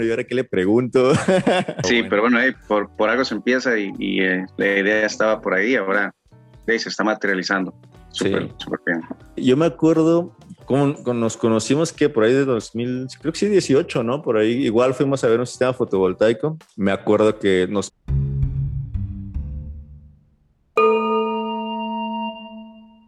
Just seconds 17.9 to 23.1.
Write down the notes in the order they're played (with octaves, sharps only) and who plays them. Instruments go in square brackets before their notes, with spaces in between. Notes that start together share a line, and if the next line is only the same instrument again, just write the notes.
[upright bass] C#2
C#3
A1
G2
D2
[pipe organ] A3 A#5 [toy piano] A4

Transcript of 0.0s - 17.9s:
¿y ahora qué le pregunto? sí, pero bueno, por, por, algo se empieza y, y eh, la idea estaba por ahí, ahora se está materializando. Súper, sí. súper bien. Yo me acuerdo como, nos conocimos que por ahí de 2000, creo que sí, 18, ¿no? Por ahí igual fuimos a ver un sistema fotovoltaico. Me acuerdo que nos